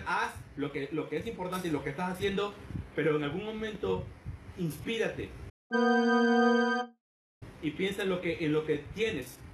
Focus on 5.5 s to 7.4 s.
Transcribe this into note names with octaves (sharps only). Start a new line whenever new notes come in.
A#3 B3 G6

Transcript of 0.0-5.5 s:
Haz lo que, lo que es importante y lo que estás haciendo, pero en algún momento inspírate